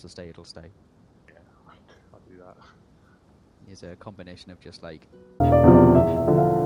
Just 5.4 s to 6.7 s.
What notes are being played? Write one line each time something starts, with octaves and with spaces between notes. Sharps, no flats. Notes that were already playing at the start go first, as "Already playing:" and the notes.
Already playing: E1 F5
D5
E2 C3 F3
D5
E2 E5
E5
D3 F3
F5